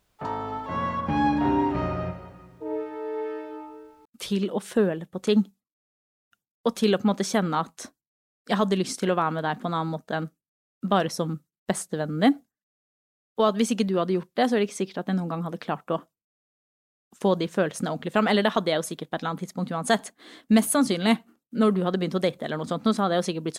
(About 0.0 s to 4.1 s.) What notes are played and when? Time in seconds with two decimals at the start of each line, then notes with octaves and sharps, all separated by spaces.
0.21 G#1 A4 A#5
0.68 F1 A#2 C#5 B6
1.08 C#2 D#3 A3 D4 G#5
1.41 C2 F#2 C3 A#5
1.74 B1 F2 F#3 D#5
2.62 D#4 A4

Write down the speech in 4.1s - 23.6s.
til å føle på ting. Og til å på en måte kjenne at jeg hadde lyst til å være med deg på en annen måte enn bare som bestevennen din. Og at hvis ikke du hadde gjort det, så er det ikke sikkert at jeg noen gang hadde klart å få de følelsene ordentlig fram. Eller det hadde jeg jo sikkert på et eller annet tidspunkt uansett. Mest sannsynlig, når du hadde begynt å date eller noe sånt, så hadde jeg jo sikkert blitt